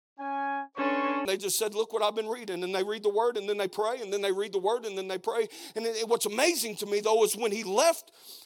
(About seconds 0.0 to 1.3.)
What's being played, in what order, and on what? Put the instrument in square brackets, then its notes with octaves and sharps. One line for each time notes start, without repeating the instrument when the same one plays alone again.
[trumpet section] C#4 G#5
[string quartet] C#4 D4 A4 [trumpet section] B4 C6 C#6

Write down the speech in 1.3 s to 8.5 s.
They just said, Look what I've been reading. And they read the word and then they pray and then they read the word and then they pray. And it, what's amazing to me though is when he left